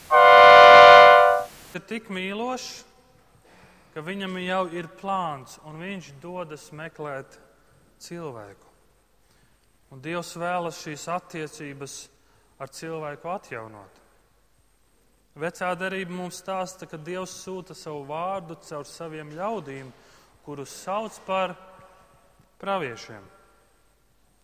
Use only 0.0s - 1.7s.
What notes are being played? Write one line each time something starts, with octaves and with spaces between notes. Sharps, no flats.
B4 D5 F5 F#5 C6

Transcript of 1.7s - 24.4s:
ir tik mīlošs, ka viņam jau ir plāns, un viņš dodas meklēt cilvēku. Un Dievs vēlas šīs attiecības ar cilvēku atjaunot. Vecā darība mums stāsta, ka Dievs sūta savu vārdu caur saviem ļaudīm, kurus sauc par praviešiem.